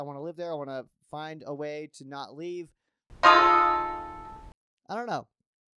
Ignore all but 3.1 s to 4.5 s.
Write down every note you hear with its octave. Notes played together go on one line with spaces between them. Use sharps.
D#4 F4 G#4 A4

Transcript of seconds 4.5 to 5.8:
I don't know.